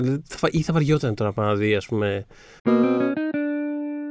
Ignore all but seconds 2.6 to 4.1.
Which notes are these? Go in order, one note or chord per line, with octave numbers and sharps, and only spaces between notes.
B2 A#3
C4
C#4
D#4
D4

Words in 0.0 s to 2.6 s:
Δηλαδή, θα, ή θα βαριόταν τώρα πάνω να δει, ας πούμε,